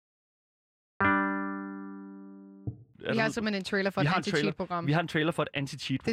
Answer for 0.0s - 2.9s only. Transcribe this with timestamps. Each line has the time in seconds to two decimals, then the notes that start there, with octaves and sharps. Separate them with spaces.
1.00 G3 D4